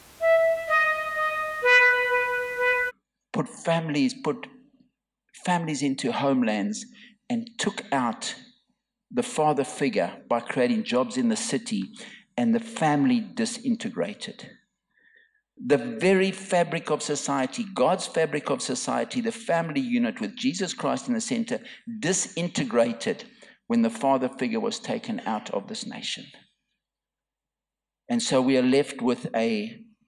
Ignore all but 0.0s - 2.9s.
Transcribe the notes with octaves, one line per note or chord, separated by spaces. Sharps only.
E5
D#5
D#5
B4
B4
B4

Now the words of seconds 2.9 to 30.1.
put families, put families into homelands and took out the father figure by creating jobs in the city and the family disintegrated. The very fabric of society, God's fabric of society, the family unit with Jesus Christ in the center, disintegrated when the father figure was taken out of this nation. And so we are left with a